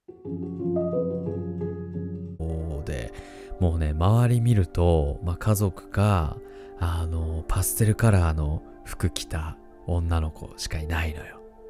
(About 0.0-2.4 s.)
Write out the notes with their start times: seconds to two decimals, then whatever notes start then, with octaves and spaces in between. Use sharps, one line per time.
0.08 F#4
0.25 F#2 C#3 F3 G#4
0.42 F#4
0.59 F#2 C#3 F3 F4
0.76 D#5
0.92 F#2 C#3 F3 B4
1.10 F#4
1.26 F#2 C#3 F3 G#4
1.60 F#2 C#3 F3 G#4
1.94 F#2 C#3 F3 G#4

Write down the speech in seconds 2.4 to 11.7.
ろで、もうね、周り見ると、まあ家族か、あの、パステルカラーの服着た女の子しかいないのよ。